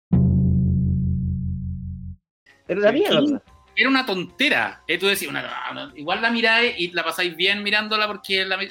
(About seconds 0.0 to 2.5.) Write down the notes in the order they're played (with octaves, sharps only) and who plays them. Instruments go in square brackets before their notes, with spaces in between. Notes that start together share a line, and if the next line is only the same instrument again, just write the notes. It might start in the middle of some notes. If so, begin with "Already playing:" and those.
[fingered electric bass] F1 E2 C3 F#3